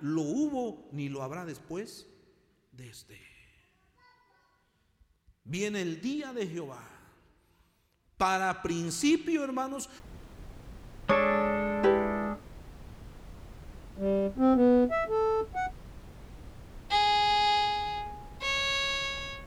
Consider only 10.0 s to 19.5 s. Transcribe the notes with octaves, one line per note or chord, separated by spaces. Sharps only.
G#3 D4 A4 C#5
E4 G4 B4
G3
C4
B3
E5
A4
F#5
G#4
C#5